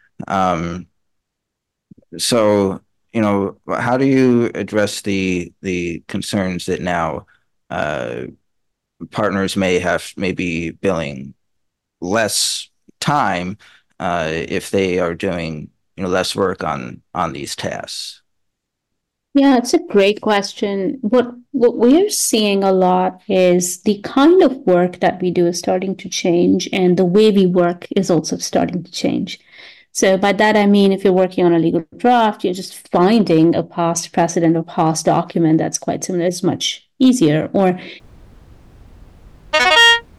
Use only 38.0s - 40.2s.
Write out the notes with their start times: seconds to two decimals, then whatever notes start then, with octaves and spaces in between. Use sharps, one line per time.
39.54 D#4
39.59 B3
39.65 F#4
39.70 D#4
39.76 A#4